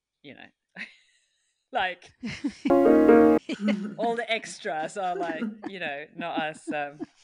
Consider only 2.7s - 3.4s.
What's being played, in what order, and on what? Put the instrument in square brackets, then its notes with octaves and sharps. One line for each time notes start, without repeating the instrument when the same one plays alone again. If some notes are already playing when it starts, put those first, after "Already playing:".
Already playing: [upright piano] C#4 F4
A#3 D#4
A#3 D#4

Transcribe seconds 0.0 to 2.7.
You know. like